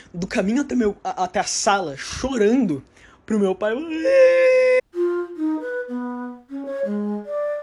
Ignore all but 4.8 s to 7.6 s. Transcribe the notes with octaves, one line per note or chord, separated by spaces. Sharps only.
F4
D#4
B4
B3
C#4
C#5
G#3
D5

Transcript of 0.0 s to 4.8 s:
do caminho até, meu, a, até a sala chorando pro meu pai. Pai,